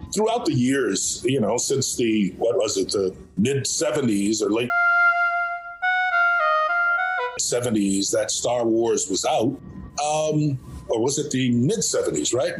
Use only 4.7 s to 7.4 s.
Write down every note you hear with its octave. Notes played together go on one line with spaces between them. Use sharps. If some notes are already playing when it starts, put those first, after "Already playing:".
Already playing: F5
F#5
F5
D#5
F5
F#5
B4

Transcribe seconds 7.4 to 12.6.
70s that Star Wars was out, um, or was it the mid 70s, right?